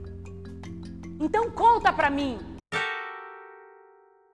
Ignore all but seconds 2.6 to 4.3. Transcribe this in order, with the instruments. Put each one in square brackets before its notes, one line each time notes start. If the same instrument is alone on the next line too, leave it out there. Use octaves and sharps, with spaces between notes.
[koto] F#4 G4 A4 A#4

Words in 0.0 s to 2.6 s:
Então conta para mim,